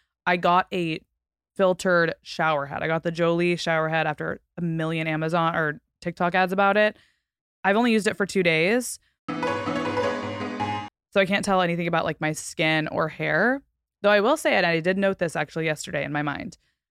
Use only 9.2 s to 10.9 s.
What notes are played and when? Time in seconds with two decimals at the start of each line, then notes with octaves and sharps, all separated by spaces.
9.28 E3 B3
9.43 B4
9.47 G#2 C#5
9.66 E3 B3
9.76 C#5
9.85 G#2 B4
9.97 B4
10.03 G#3 B3 C#5
10.22 G#2
10.40 G#3 B3
10.60 G#2 G#5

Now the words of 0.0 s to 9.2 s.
I got a filtered shower head. I got the Jolie shower head after a million Amazon or TikTok ads about it. I've only used it for two days,